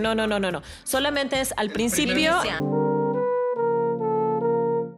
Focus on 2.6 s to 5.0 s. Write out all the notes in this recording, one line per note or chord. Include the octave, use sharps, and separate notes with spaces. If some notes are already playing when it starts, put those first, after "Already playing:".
Already playing: D3 G3 C4
A#4
B4
C#3 F3 A#3 A#4
A4
A#4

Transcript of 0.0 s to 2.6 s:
No, no, no, no, no. Solamente es al principio, Primicia.